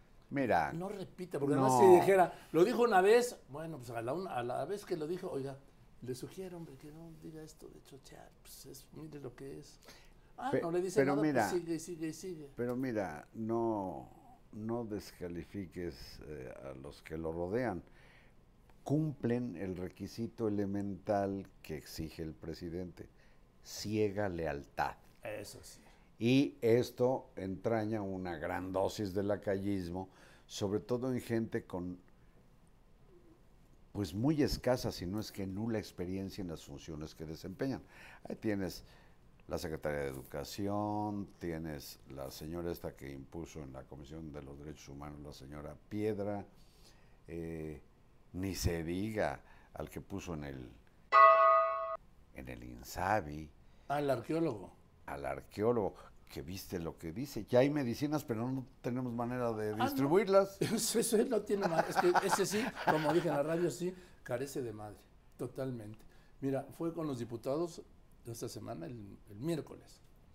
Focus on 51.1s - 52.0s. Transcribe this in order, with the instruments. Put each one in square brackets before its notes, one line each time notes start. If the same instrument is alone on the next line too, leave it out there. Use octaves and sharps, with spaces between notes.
[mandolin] E5 C#6 D#6 F#6